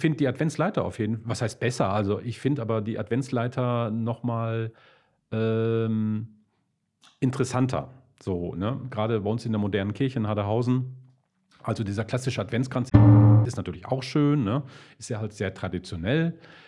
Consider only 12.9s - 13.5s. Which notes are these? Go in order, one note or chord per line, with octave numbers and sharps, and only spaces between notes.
A2 G#3 D4